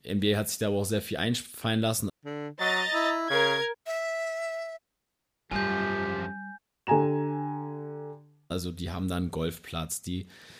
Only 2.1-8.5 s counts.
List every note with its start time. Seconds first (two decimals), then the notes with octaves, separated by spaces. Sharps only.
2.25 D3
2.60 F#3 D#5 A#5 A6
2.94 E4
3.30 C#3 A#4 G#6
3.86 E5
5.51 F#2 F3 G3 G4 G#5 G6
6.87 D3 G4 G#5 A#5 E7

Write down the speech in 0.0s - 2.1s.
NBA hat sich da aber auch sehr viel einfallen lassen.